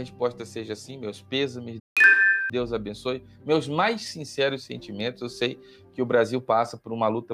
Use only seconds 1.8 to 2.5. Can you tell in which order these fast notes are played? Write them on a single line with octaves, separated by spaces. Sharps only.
D#7 A6 G6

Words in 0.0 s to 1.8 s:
resposta seja sim, meus pêsames,